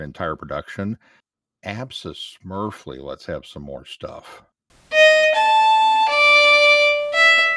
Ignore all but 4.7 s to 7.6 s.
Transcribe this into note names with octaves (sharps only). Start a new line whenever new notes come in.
D#5
A5
D5
E5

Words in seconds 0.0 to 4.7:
entire production, absa smurfly let's have some more stuff